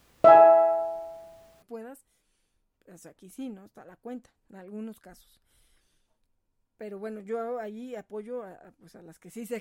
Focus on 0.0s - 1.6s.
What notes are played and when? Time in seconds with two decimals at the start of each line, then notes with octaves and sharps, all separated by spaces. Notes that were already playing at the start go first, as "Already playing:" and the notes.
0.24 E5 G#5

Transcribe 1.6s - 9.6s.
puedas, pues aquí sí, ¿no? Está la cuenta, en algunos casos. Pero bueno, yo ahí apoyo a, pues a las que sí sé